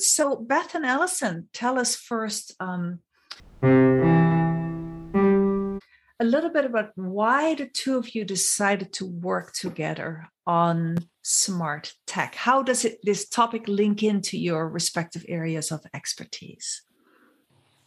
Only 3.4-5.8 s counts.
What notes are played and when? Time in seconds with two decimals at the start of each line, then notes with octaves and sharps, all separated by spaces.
3.63 C3
4.00 E3
5.14 G3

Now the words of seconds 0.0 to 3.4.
So, Beth and Allison, tell us first um,